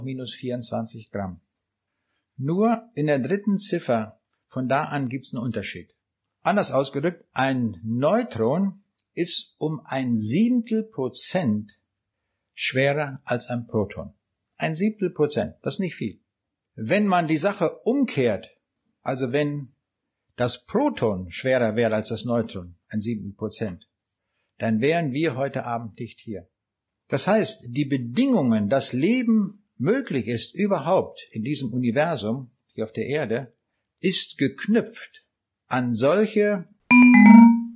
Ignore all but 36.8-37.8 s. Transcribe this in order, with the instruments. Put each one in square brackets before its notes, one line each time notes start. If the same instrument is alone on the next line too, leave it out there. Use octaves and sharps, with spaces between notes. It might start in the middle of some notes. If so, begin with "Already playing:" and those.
[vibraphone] B3
B3
G#3
A#3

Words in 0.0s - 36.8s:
minus 24 Gramm. Nur in der dritten Ziffer von da an gibt's einen Unterschied. Anders ausgedrückt, ein Neutron ist um ein Siebtel Prozent schwerer als ein Proton. Ein Siebtel Prozent, das ist nicht viel. Wenn man die Sache umkehrt, also wenn das Proton schwerer wäre als das Neutron, ein Siebtel Prozent, dann wären wir heute Abend nicht hier. Das heißt, die Bedingungen, dass Leben möglich ist überhaupt in diesem Universum, hier auf der Erde, ist geknüpft an solche